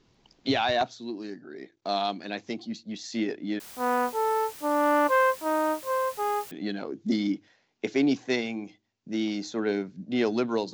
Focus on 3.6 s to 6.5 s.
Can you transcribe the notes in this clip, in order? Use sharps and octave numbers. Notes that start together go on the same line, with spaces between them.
B3
A4
D4
C5
D#4
C5
G#4